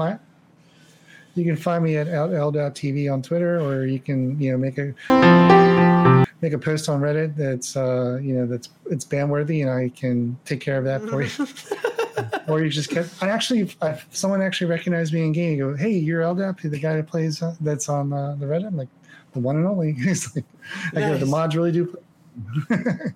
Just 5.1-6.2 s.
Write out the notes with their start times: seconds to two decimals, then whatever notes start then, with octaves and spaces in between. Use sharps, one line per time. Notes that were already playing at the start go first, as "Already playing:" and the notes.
Already playing: C4 E4
5.22 F3
5.50 G4
5.77 F3
6.05 C3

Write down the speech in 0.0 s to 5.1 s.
Find, you can find me at L.TV on Twitter, or you can you know make a